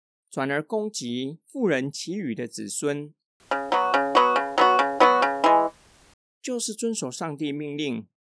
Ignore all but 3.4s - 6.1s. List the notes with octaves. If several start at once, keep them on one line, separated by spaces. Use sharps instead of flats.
C#3
F#3 B3 F#4
C#3
F#3 B3 F#4
C#3
F#3 B3 F#4
C#3
F#3 B3 F#4
C#3
E3 G#3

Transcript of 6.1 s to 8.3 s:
就是遵守上帝命令、